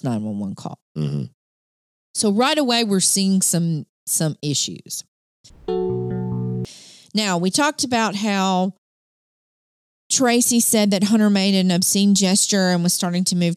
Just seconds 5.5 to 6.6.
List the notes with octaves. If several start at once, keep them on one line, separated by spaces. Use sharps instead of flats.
F#3 F#4 A4
B2
F#3
B2